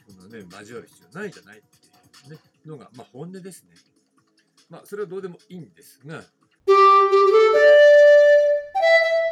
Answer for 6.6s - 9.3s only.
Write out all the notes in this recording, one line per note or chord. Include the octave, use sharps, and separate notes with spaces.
G4
G4
G4
A4
D5
G5
E5
E5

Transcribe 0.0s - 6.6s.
そんなね、交わる必要ないじゃないっていう、ね、のが、まあ、本音ですね。まあ、それはどうでもいいんですが、